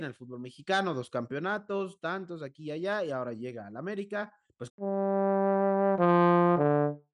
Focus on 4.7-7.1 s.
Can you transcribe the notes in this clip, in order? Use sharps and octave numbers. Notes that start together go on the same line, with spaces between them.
G3
F3
D3